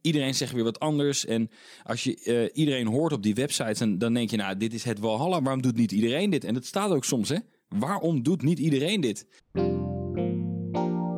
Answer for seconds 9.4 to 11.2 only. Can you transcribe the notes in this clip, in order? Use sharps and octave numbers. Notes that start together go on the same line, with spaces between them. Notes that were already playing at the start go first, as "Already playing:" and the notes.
F2 C3 G3 D4 F4
G#2 F3 A#3
F3 A#3 D4 G4 A#4